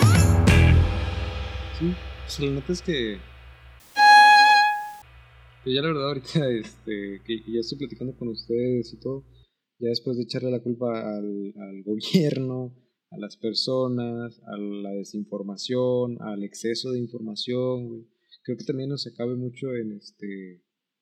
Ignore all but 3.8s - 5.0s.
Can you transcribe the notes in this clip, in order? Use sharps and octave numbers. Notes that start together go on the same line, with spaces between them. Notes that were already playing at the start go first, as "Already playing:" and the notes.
G#5